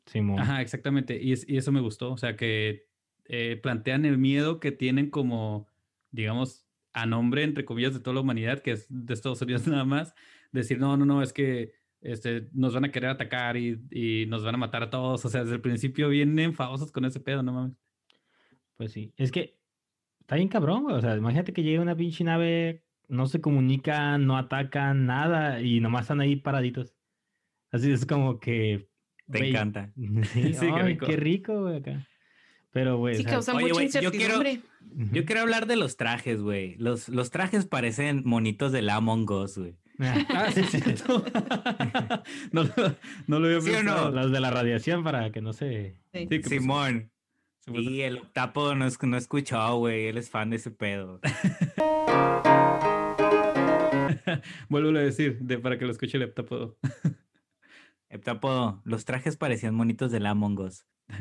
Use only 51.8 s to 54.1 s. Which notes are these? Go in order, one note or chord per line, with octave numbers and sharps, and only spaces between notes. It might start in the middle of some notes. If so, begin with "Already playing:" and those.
Already playing: D#4
C#3 F3 A#3
C#3 F3 A#3 D#4
D#3 G#3
D#3 G#3 D#4 G#4
D#4 G#4
D#4
C#3 F3 A#3 C#4
D#4
D#4
C#3 F3 C#4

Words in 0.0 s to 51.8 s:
Simón. Ajá, exactamente. Y, es- y eso me gustó. O sea, que eh, plantean el miedo que tienen como, digamos, a nombre, entre comillas, de toda la humanidad, que es de Estados Unidos nada más, decir, no, no, no, es que este, nos van a querer atacar y, y nos van a matar a todos. O sea, desde el principio vienen enfadosos con ese pedo, no mames. Pues sí. Es que está bien cabrón, güey. O sea, imagínate que llega una pinche nave, no se comunican, no atacan, nada, y nomás están ahí paraditos. Así es como que. Te encanta. Sí, Sí, qué ay, rico. qué rico, güey, acá. Pero, güey. Sí, causa Oye, mucha güey, yo quiero-. Yo quiero hablar de los trajes, güey. Los, los trajes parecen monitos del Among Us, güey. Ah, sí, es cierto. no, lo- no lo había ¿Sí o no? pensado. Los de la radiación para que no se. Sí. Sí, que pues, Simón. Se fue- Y el octapo no, es- no escuchó, güey. Él es fan de ese pedo.